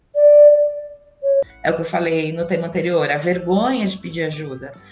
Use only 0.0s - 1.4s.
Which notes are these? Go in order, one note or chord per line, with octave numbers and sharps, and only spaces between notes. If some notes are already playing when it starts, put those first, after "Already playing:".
D5
C#5